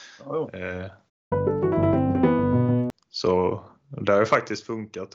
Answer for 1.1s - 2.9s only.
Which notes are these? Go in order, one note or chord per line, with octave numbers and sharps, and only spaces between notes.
G1 B4
G2 A4
E3 F#4
E4
G1
E4
G1 C4
F#2
C4
E3 B3
G1
B2
B2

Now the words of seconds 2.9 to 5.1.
så det har ju faktiskt funkat.